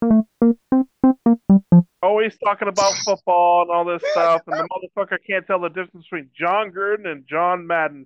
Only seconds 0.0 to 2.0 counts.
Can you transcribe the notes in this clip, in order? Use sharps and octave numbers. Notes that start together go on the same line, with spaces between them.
A#3
A3
A#3
C4
C4
A#3
G3
F3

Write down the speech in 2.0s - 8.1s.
always talking about football and all this stuff, and the motherfucker can't tell the difference between Jon Gruden and John Madden